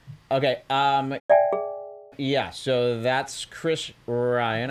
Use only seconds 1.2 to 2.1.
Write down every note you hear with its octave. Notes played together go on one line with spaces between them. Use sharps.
D5 E5 G5 G#5
G#4